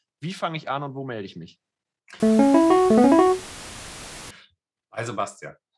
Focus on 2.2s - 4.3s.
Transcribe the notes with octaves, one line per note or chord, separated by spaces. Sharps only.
A3
C#4
E4
F#4
A3
B3
C#4
E4
F#4